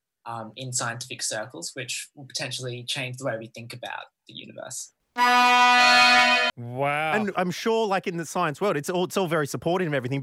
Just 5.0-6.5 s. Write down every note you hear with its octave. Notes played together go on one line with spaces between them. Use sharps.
B3 B5
D#5 F5